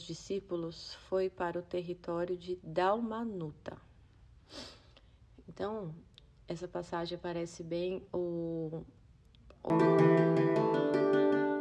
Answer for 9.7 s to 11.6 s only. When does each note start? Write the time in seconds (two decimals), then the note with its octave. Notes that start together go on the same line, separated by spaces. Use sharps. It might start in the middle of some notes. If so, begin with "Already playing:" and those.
Already playing: E3 A3
9.79 G4
9.99 E3
10.17 G4
10.37 E3
10.56 A3
10.74 D4
10.94 G4
11.13 D4
11.32 D4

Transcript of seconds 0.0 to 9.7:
discípulos, foi para o território de Dalmanuta. Então, essa passagem aparece bem o, o